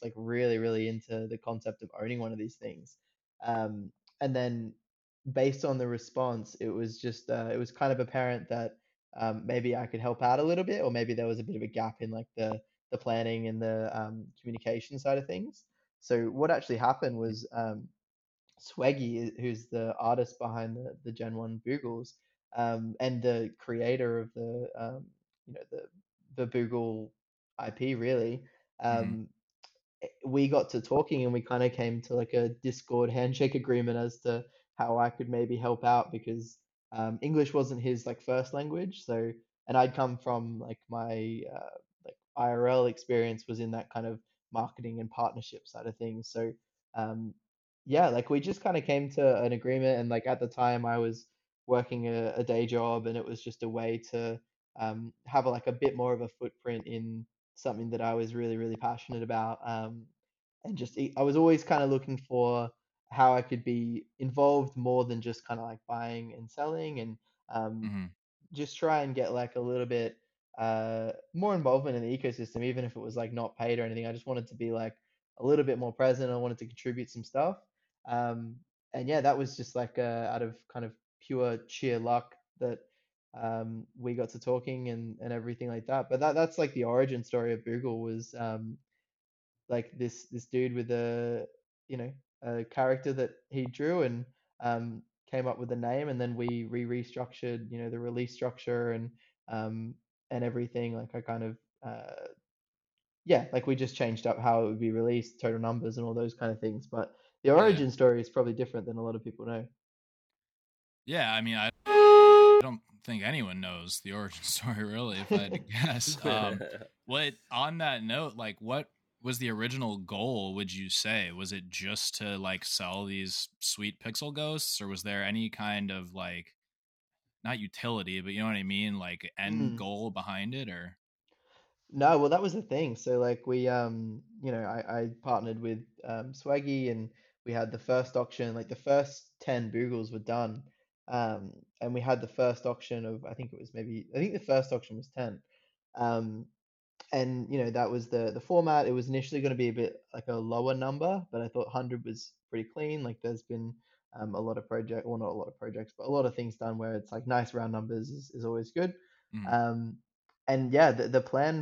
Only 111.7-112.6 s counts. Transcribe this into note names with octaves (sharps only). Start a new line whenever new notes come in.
G#4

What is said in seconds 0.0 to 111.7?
like really really into the concept of owning one of these things. Um and then based on the response, it was just uh, it was kind of apparent that um, maybe I could help out a little bit, or maybe there was a bit of a gap in like the the planning and the um, communication side of things. So what actually happened was um, Swaggy, who's the artist behind the the Gen One Boogles, um, and the creator of the um, you know the the Boogle IP, really. Um, we got to talking and we kind of came to like a Discord handshake agreement as to how I could maybe help out because um, English wasn't his like first language. So, and I'd come from like my uh, like IRL experience was in that kind of marketing and partnership side of things. So, um, yeah, like we just kind of came to an agreement, and like at the time I was working a, a day job, and it was just a way to um, have a, like a bit more of a footprint in something that I was really really passionate about. Um, and just I was always kind of looking for how I could be involved more than just kind of like buying and selling and um, hmm just try and get like a little bit uh, more involvement in the ecosystem, even if it was like not paid or anything. I just wanted to be like a little bit more present. I wanted to contribute some stuff. Um, and yeah, that was just like uh, out of kind of pure sheer luck that um, we got to talking and, and everything like that. But that that's like the origin story of Boogle was um, like this this dude with a you know a character that he drew and um, came up with a name, and then we re restructured you know the release structure and um, and everything. Like I kind of uh, yeah, like we just changed up how it would be released, total numbers, and all those kind of things. But the Yeah. origin story is probably different than a lot of people know. Yeah, I mean, I